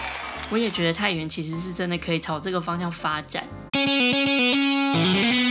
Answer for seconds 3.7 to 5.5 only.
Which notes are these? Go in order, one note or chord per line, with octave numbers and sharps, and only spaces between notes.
C#4
C#4
B3
C#4
C#4
B3
C#4
E3
F#3
G3
A#3
B3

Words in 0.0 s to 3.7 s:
我也觉得太原其实是真的可以朝这个方向发展。